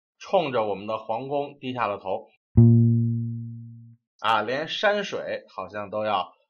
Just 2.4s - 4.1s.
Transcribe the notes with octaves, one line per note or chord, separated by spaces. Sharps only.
A#2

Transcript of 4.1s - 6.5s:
啊，连山水好像都要